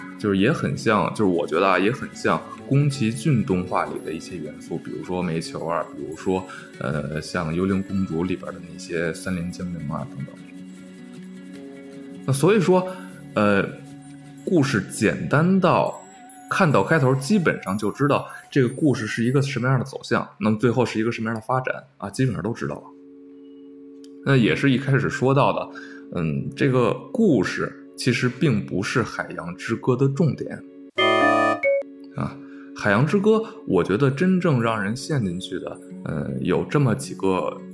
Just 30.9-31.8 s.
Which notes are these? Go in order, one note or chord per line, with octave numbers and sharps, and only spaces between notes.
A2 F#4 D5 D#5 C7 G7
D4 F5 A6
C#5 C#7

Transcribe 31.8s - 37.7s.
啊，《海洋之歌》我觉得真正让人陷进去的，嗯，有这么几个